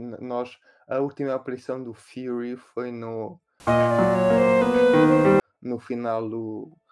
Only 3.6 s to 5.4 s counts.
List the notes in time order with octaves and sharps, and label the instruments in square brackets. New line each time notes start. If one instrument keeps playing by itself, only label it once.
[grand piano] A#2 [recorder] D#5
[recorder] D5
[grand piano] F#3
[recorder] C#5
[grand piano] A#3
[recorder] C5
[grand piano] B3 [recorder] B4
[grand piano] D#3
[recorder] C5
[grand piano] G3